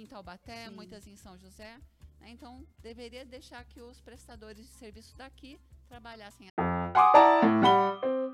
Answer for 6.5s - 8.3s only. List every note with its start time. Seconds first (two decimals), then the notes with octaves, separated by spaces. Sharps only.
6.58 F2
6.95 F#5 G#5 C6 D6 D#6
7.14 E4 D5 F#5 A5 A#5
7.42 A2
7.62 G3 F#5 B5 G7
8.03 C4